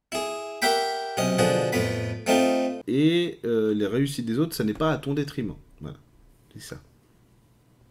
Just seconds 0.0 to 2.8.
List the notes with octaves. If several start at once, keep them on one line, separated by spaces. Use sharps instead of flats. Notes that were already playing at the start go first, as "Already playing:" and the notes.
E4 G#4
G4 A#4 E5 F#5 G5 B5
B1 C3 C#4 D#5
B2 D3 F3 F#4 G#4
F2 A2 B3 B5
A3 C4 D#4 F4